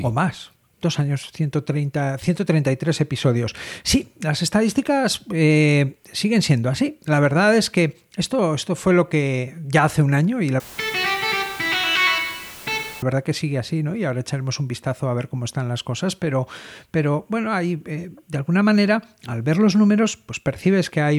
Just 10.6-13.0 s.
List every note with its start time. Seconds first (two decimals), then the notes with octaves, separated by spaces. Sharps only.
10.80 A4
10.95 F#4
11.05 G4
11.23 A4
11.33 G4
11.60 E4
11.72 F#4
11.83 E4
11.95 F#4
12.07 E4
12.68 A4